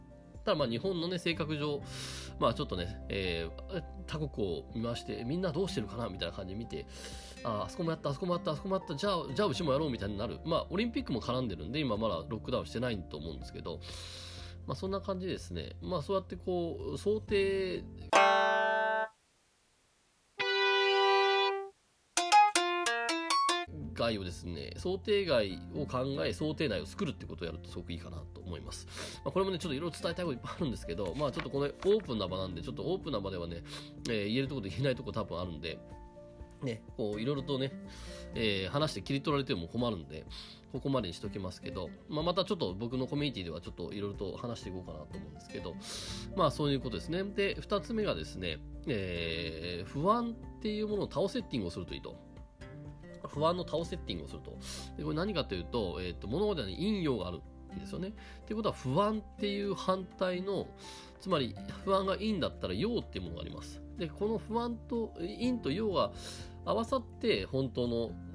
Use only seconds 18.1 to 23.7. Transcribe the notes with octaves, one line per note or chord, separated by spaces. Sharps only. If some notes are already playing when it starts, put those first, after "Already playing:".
G3 A3
G4 B4
F4
G#4
F4
A#3
E4
C#6
F4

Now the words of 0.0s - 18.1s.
ただまあ日本のね、性格上、まあちょっとね、えー、他国を見まして、みんなどうしてるかなみたいな感じで見て、ああそこもやった、あそこもやった、あそこもやった、じゃあ、じゃあうちもやろうみたいになる。まあオリンピックも絡んでるんで、今まだロックダウンしてないと思うんですけど、まあそんな感じですね。まあそうやってこう、想定